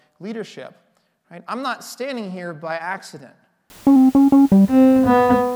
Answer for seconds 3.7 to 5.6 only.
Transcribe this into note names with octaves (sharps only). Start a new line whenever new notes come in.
C#4
C4
C#4
C#4
G3
C4
B3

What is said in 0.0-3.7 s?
leadership, right? I'm not standing here by accident,